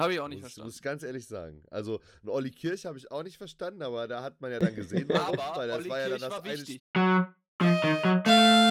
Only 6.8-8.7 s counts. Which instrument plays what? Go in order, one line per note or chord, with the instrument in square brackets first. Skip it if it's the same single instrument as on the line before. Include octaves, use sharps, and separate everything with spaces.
[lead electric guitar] F#3
[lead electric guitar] F3 [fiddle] D#5
[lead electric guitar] D#3
F#3
[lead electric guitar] A3 [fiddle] F5